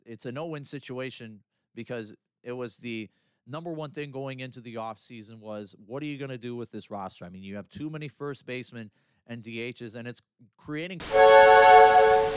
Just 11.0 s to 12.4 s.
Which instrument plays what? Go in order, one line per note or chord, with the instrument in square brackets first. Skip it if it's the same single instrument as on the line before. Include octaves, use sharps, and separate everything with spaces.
[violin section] A4 C#5 F#5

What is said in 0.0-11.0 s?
it's a no-win situation because it was the number one thing going into the offseason was what are you going to do with this roster? I mean, you have too many first basemen and DHs, and it's creating